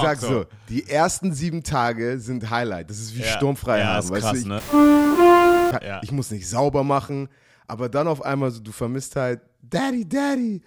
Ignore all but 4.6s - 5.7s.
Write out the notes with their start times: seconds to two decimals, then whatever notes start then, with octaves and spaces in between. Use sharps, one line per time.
4.70 D4
5.15 F4